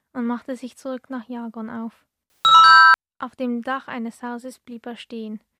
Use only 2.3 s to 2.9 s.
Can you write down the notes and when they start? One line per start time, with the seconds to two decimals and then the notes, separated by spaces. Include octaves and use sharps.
2.45 E6
2.54 B5
2.64 G6